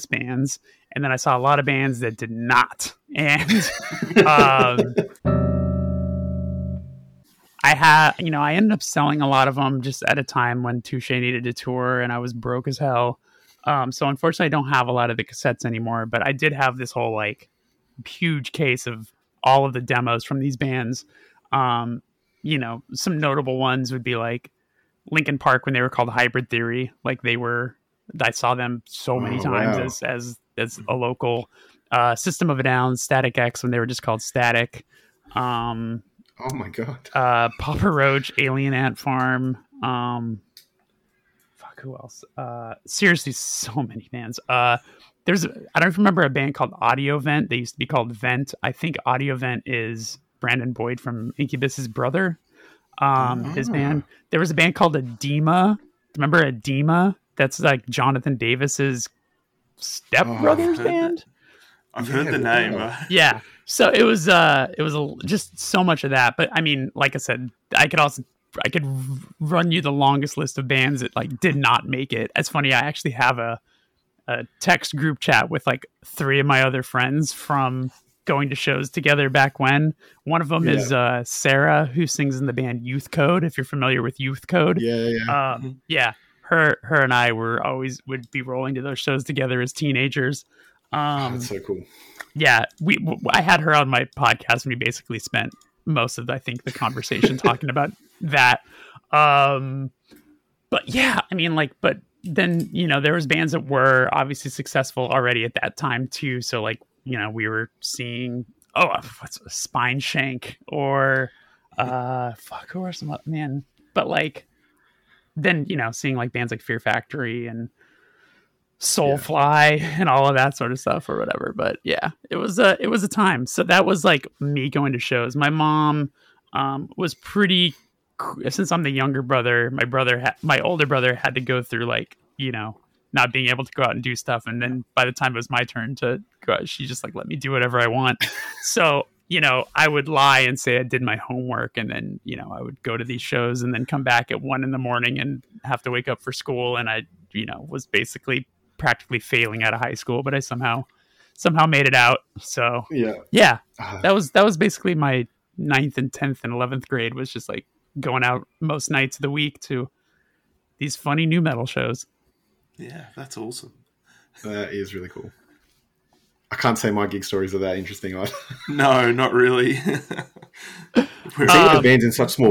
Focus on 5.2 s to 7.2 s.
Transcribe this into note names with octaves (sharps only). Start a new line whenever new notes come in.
E2 C3 F#3 D5 D#5 E6